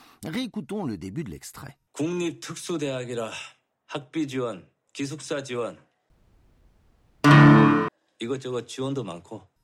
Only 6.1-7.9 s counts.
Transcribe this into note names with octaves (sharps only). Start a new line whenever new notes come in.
F2 A2 D3